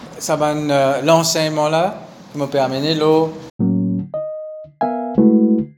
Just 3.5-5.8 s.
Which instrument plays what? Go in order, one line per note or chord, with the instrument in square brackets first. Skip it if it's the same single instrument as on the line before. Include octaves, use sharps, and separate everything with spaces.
[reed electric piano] A2 F#3 A#3 C#4
D#5
B3 A#4 E5 F5 G#5
G#3 A3 E4 F#4 B4